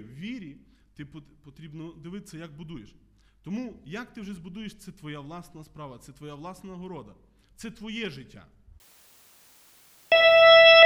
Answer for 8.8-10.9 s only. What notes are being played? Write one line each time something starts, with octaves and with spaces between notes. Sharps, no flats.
E5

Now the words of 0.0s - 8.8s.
в вірі, ти потрібно дивитися, як будуєш. Тому, як ти вже збудуєш, це твоя власна справа, це твоя власна нагорода, це твоє життя.